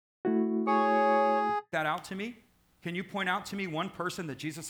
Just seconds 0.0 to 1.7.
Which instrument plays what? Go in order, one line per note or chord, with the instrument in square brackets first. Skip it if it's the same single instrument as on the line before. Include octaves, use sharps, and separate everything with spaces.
[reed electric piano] A3 E4 F#4
[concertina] G#4 [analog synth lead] C#5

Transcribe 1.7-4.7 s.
that out to me? Can you point out to me one person that Jesus